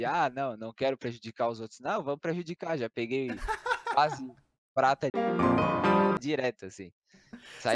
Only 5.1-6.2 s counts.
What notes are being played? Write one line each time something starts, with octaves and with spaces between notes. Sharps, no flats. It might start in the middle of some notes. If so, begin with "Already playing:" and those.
G3 A#3 F5
F3
A#1 F2 C6 D6
G1 D#5 B5 C#6
F3 G3 A5 B5 D#6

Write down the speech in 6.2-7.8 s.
direto, assim. Sai